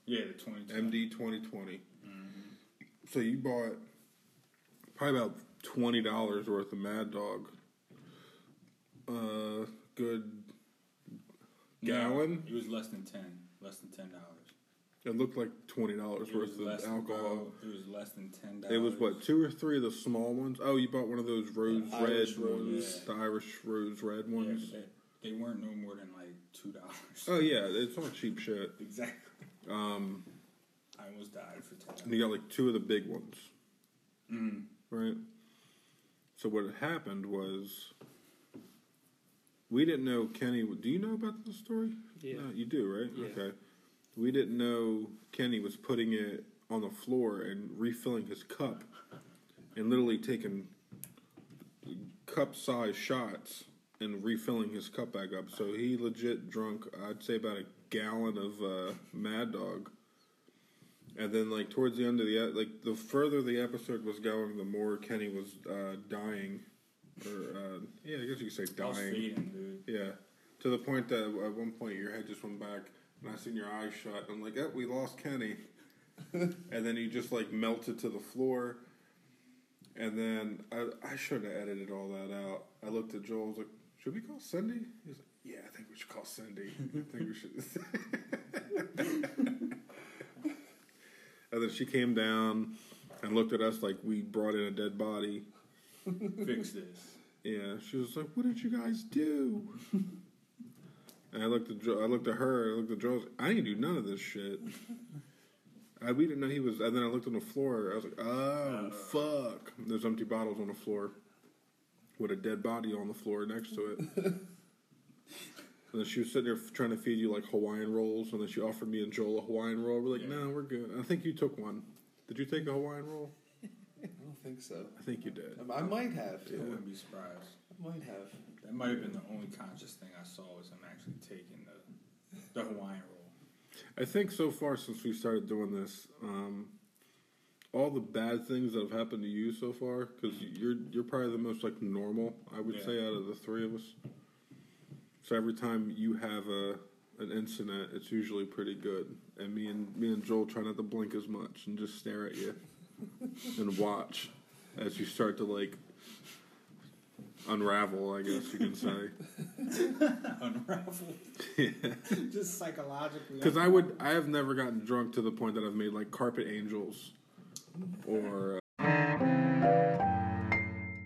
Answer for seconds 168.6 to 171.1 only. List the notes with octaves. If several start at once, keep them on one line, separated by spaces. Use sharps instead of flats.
D3 D#3
C#3 E3 C4
B4 D5 F5
F#2 A2 G5
C7